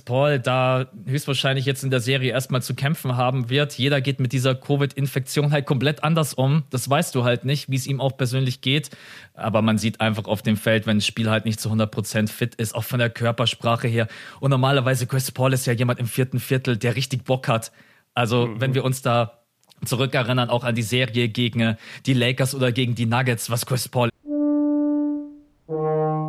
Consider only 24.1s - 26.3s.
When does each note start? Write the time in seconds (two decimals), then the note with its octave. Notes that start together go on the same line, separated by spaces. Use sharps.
24.25 D4
25.70 D#3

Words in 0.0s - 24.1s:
Paul da höchstwahrscheinlich jetzt in der Serie erstmal zu kämpfen haben wird. Jeder geht mit dieser Covid-Infektion halt komplett anders um. Das weißt du halt nicht, wie es ihm auch persönlich geht. Aber man sieht einfach auf dem Feld, wenn das Spiel halt nicht zu 100% fit ist, auch von der Körpersprache her. Und normalerweise Chris Paul ist ja jemand im vierten Viertel, der richtig Bock hat. Also, mhm. wenn wir uns da zurückerinnern, auch an die Serie gegen äh, die Lakers oder gegen die Nuggets, was Chris Paul